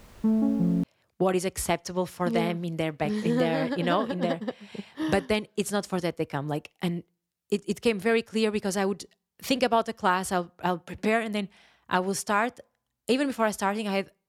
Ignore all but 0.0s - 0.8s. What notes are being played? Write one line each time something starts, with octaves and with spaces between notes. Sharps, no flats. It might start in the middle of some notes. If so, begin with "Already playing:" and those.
A3
C#4
F3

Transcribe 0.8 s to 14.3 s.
what is acceptable for them in their back in their you know in their but then it's not for that they come like and it, it came very clear because i would think about the class i'll i'll prepare and then i will start even before i starting i had